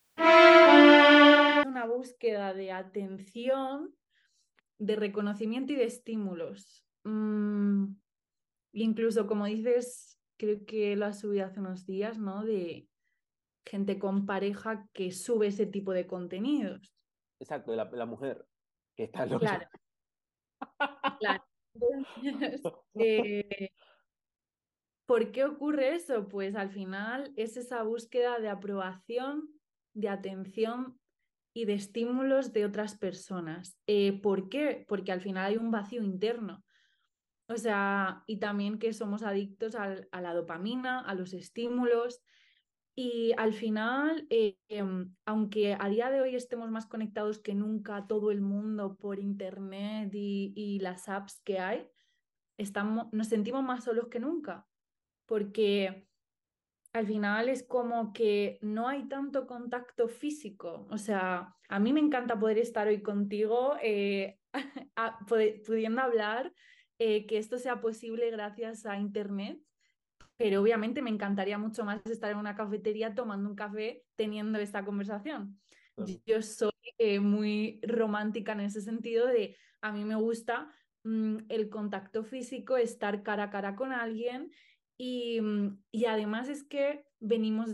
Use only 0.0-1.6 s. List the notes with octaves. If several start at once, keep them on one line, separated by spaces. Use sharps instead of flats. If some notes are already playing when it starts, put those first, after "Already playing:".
E4 F4
D4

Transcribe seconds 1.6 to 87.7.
una búsqueda de atención, de reconocimiento y de estímulos. Mm, incluso como dices creo que lo has subido hace unos días, ¿no? De gente con pareja que sube ese tipo de contenidos. Exacto, la, la mujer que está loca. Claro. Claro. Entonces, eh, ¿por qué ocurre eso? Pues al final es esa búsqueda de aprobación, de atención y de estímulos de otras personas. Eh, ¿por qué? Porque al final hay un vacío interno. O sea, y también que somos adictos al- a la dopamina, a los estímulos. Y al final, eh, em, aunque a día de hoy estemos más conectados que nunca, todo el mundo por internet y, las apps que hay, estamos, nos sentimos más solos que nunca, porque al final es como que no hay tanto contacto físico. O sea, a mí me encanta poder estar hoy contigo, eh, pudiendo hablar, eh, que esto sea posible gracias a internet. Pero obviamente me encantaría mucho más estar en una cafetería tomando un café teniendo esta conversación. Claro. Yo soy eh, muy romántica en ese sentido de a mí me gusta mm, el contacto físico, estar cara a cara con alguien y, mm, y además es que venimos